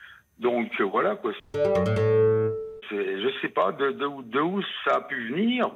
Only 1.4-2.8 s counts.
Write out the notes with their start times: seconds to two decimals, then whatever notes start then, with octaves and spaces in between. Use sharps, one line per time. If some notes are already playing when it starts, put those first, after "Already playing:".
1.54 D3
1.65 G3
1.75 F#2
1.86 A2
1.96 A2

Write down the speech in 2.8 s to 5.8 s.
C'est, je sais pas de de, de où ça a pu venir.